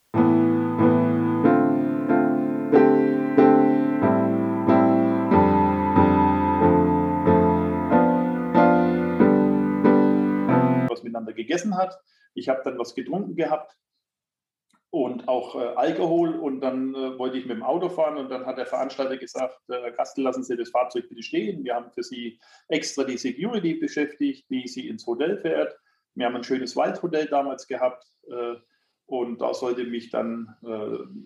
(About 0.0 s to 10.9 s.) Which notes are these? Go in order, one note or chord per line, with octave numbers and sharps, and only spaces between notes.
A2 E3 B3
A2 E3 B3
D3 A3 C4 F4
D3 A3 C4 F4
D3 A3 C4 G4
D3 A3 C4 G4
A2 G3 C4 E4
A2 G3 C4 E4
F2 D3 G3
F2 D3 G3
F2 D3 F3 A3
F2 D3 F3 A3
F3 B3 D4 F4
F3 B3 D4 F4
D3 G3 B3
D3 G3 B3
C3 F3 B3